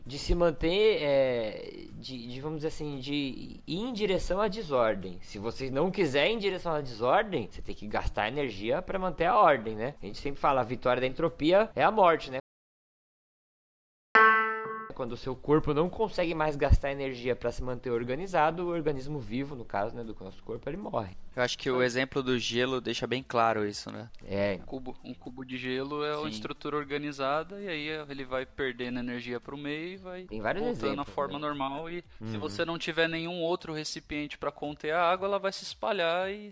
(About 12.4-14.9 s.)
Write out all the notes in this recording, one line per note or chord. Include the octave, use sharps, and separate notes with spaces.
A3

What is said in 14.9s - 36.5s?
Quando o seu corpo não consegue mais gastar energia para se manter organizado, o organismo vivo, no caso, né, do nosso corpo, ele morre. Eu acho que o exemplo do gelo deixa bem claro isso, né? É. Um cubo, um cubo de gelo é uma Sim. estrutura organizada e aí ele vai perdendo energia pro meio e vai voltando à exemplos, forma né? normal e se Uhum. você não tiver nenhum outro recipiente para conter a água, ela vai se espalhar e